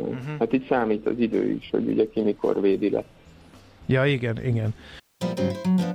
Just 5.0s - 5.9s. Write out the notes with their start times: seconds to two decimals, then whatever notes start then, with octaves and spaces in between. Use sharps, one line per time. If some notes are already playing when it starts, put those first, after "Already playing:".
5.21 A#2 F3 G3 B3 E4
5.37 G2 C#3 F#3 G3 C4 D#4
5.50 E4 C5
5.64 F#3
5.78 F3 B3 D4 F4